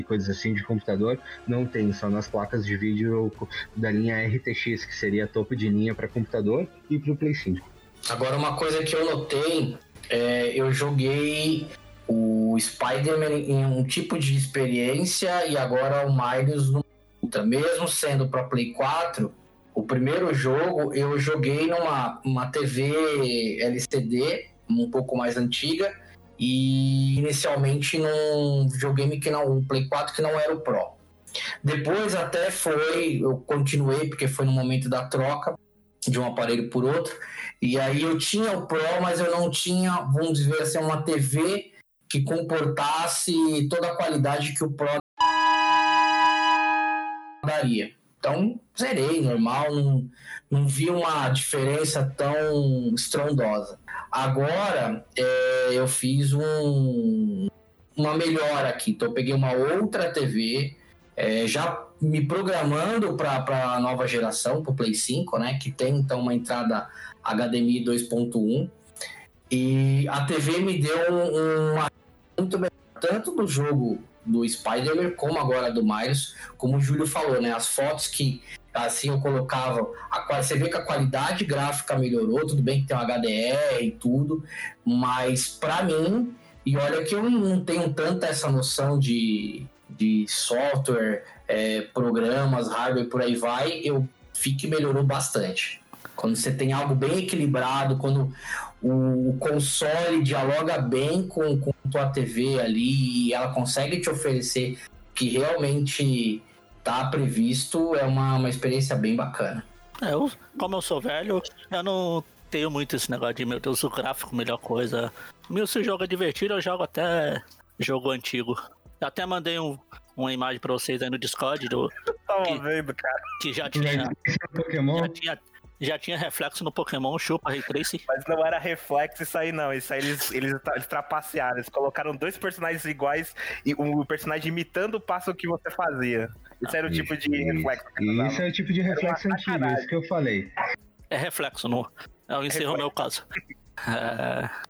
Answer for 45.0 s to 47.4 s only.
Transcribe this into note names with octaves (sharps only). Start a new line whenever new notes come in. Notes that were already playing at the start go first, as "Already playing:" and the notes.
D#4 G#5 B5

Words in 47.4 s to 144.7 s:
daria. Então, zerei, normal, não, não vi uma diferença tão estrondosa. Agora, é, eu fiz um, uma melhora aqui. Então, peguei uma outra TV, é, já me programando para a nova geração, para o Play 5, né? Que tem, então, uma entrada HDMI 2.1. E a TV me deu um- uma muito melhor, tanto do jogo do Spider-Man como agora do Miles, como o Júlio falou, né? As fotos que assim eu colocava, a, você vê que a qualidade gráfica melhorou, tudo bem que tem um HDR e tudo, mas para mim, e olha que eu não tenho tanta essa noção de, de software, é, programas, hardware, por aí vai, eu vi que melhorou bastante. Quando você tem algo bem equilibrado, quando o console dialoga bem com, com tua TV ali e ela consegue te oferecer que realmente tá previsto, é uma, uma experiência bem bacana. É, eu, como eu sou velho, eu não tenho muito esse negócio de, meu Deus, o gráfico, melhor coisa. Meu, se o jogo é divertido, eu jogo até jogo antigo. Eu até mandei um, uma imagem pra vocês aí no Discord do, Tava Que- vendo, cara. que já tinha, já tinha, já tinha reflexo no Pokémon Chupa Ray Tracing. Mas não era reflexo isso aí, não. Isso aí eles, eles, eles trapacearam. Eles colocaram dois personagens iguais e o personagem imitando o passo que você fazia. Isso era o tipo de Isso, reflexo Isso é o tipo de reflexo antigo, sacanagem. isso que eu falei. É reflexo, no, eu encerro o meu caso. É,